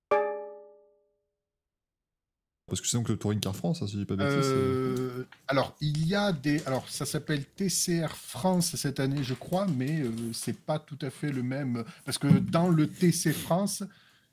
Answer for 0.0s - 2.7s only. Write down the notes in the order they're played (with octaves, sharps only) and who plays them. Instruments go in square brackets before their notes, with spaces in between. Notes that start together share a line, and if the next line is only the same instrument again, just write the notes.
[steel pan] G#4 D5 D6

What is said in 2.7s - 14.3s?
Parce que c'est donc le Touring Car France, hein, si je dis pas c'est- Euh, alors, il y a des. Alors, ça s'appelle TCR France cette année, je crois, mais euh, c'est pas tout à fait le même. Parce que dans le TC France,